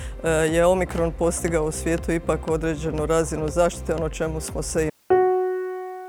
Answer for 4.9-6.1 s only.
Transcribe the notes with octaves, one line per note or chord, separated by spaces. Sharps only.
F#4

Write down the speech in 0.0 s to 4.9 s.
e, je Omikron postigao u svijetu ipak određenu razinu zaštite, ono čemu smo se i